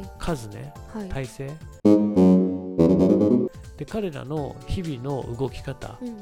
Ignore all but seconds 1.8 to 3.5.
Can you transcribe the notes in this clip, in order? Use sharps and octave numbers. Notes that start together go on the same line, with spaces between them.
G#2
F#2
E2
F#2
F#2
G#2
G#2
B2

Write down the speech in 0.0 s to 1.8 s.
数ね、体制。